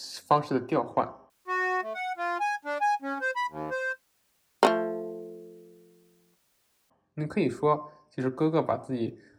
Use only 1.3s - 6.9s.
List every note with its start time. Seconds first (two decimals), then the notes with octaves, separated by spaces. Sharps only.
1.48 F#4
1.82 A3
1.95 F#5
2.17 F4
2.40 G#5
2.65 D4
2.81 G#5
3.02 C#4
3.21 C5
3.36 B5
3.49 D#2
3.71 C5
4.63 F3 A3 A#3